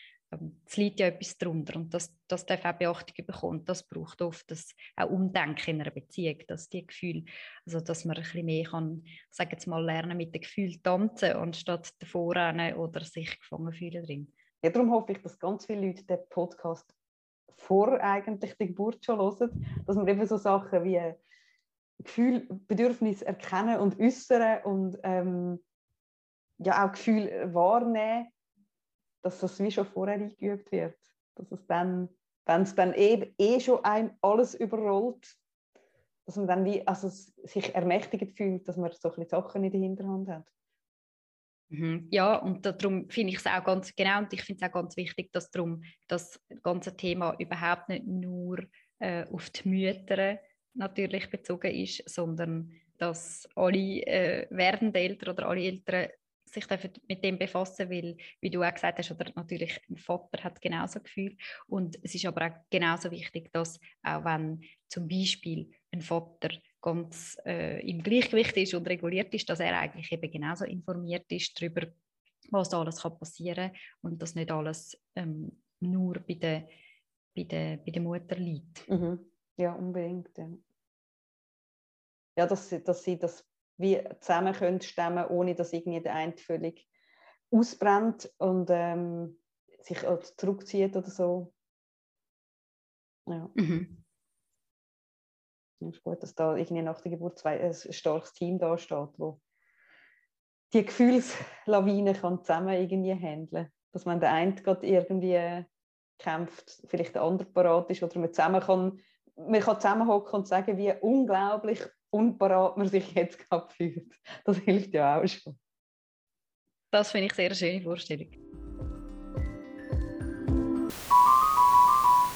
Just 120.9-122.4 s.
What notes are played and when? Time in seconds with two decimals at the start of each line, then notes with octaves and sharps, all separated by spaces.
121.11 B5 C#6
121.26 C6 D6
121.41 C#6 D#6
121.57 B5 C#6
121.72 B5 C#6
121.88 C6 D6
122.03 B5 C#6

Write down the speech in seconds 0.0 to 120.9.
ähm, es liegt ja etwas darunter und das, das darf auch Beachtung bekommen. Das braucht oft das auch Umdenken in einer Beziehung, dass die Gefühle, also dass man ein bisschen mehr kann, sagen jetzt mal, lernen mit dem Gefühl tanzen, anstatt davor oder sich gefangen fühlen drin. Ja, darum hoffe ich, dass ganz viele Leute den Podcast vor eigentlich der Geburt schon hören, dass man eben so Sachen wie Gefühl, Bedürfnis erkennen und äußern und ähm, ja auch Gefühl wahrnehmen, dass das wie schon vorher eingeübt wird. Dass es dann, wenn es dann eh, eh schon ein alles überrollt, dass man dann wie, also sich ermächtigt fühlt, dass man so ein Sachen in der Hinterhand hat. Mhm. Ja, und darum finde ich es auch ganz genau und ich finde es auch ganz wichtig, dass darum das ganze Thema überhaupt nicht nur äh, auf die Mütter natürlich bezogen ist, sondern dass alle äh, werdenden Eltern oder alle Eltern sich mit dem befassen, weil, wie du auch gesagt hast, oder natürlich ein Vater hat genauso Gefühl und es ist aber auch genauso wichtig, dass auch wenn zum Beispiel ein Vater ganz äh, im Gleichgewicht ist und reguliert ist, dass er eigentlich eben genauso informiert ist darüber, was da alles kann passieren und dass nicht alles ähm, nur bei der, bei, der, bei der Mutter liegt. Mhm. Ja, unbedingt. Ja, ja dass, dass sie das wie zusammen können stemmen, ohne dass irgendwie der eine völlig ausbrennt und ähm, sich zurückzieht oder so. Ja. Mhm. Es ist gut, dass da irgendwie nach der Geburt zwei, ein starkes Team da steht, wo die Gefühlslawine kann zusammen irgendwie handeln. Dass man der eine gerade irgendwie kämpft, vielleicht der andere parat ist oder man zusammen kann, man kann zusammenhocken und sagen, wie unglaublich unparat man sich jetzt gerade fühlt. Das hilft ja auch schon. Das finde ich sehr eine schöne Vorstellung.